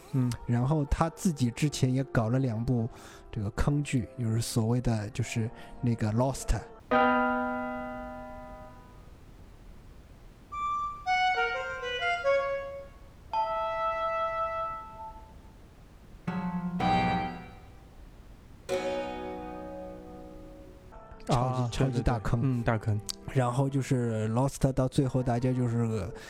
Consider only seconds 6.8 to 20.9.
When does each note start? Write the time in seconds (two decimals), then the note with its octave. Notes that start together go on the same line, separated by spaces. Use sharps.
6.91 B3 D#5 G5 F6
10.52 D6
11.05 F#5
11.35 A#4
11.53 C5
11.80 B4
12.00 F5
12.23 C#5
13.33 E5 A5
16.28 F3 F#3 C#5
16.80 B1 G#2 B3 G4 G5
18.69 F#3 B3 C#4 D#4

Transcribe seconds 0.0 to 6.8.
嗯然后他自己之前也搞了两部这个坑剧，就是所谓的就是 那个 Lost。